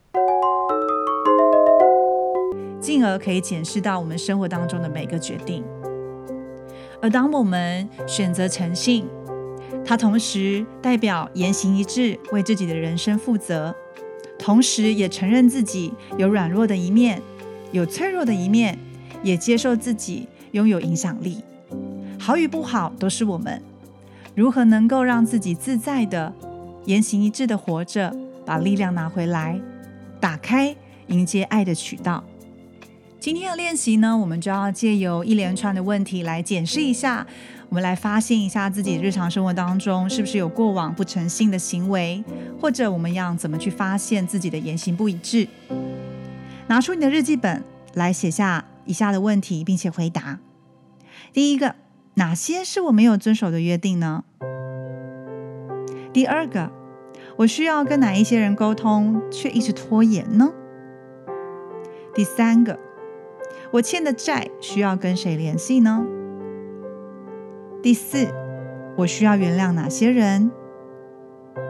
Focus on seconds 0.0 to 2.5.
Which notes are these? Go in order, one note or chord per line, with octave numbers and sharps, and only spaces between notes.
F#4 C#5 F#5
G#5
C6
D#4 A4 C#5 E6
E6
D#6
C#6
D#4 G#4 C5 C6
E5
D#5
E5
F#4 C5 F#5
F#4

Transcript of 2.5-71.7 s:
进而可以检视到我们生活当中的每个决定。而当我们选择诚信，它同时代表言行一致，为自己的人生负责，同时也承认自己有软弱的一面，有脆弱的一面，也接受自己。拥有影响力，好与不好都是我们如何能够让自己自在的言行一致的活着，把力量拿回来，打开迎接爱的渠道。今天的练习呢，我们就要借由一连串的问题来检视一下，我们来发现一下自己日常生活当中是不是有过往不诚信的行为，或者我们要怎么去发现自己的言行不一致。拿出你的日记本来写下。以下的问题，并且回答。第一个，哪些是我没有遵守的约定呢？第二个，我需要跟哪一些人沟通，却一直拖延呢？第三个，我欠的债需要跟谁联系呢？第四，我需要原谅哪些人？